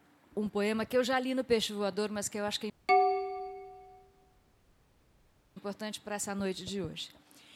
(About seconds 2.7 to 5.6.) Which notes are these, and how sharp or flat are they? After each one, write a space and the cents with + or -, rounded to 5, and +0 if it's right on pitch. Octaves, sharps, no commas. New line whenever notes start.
G4 +0 F#5 +0 D6 +0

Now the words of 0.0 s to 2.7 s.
um poema que eu já li no Peixe Voador, mas que eu acho que é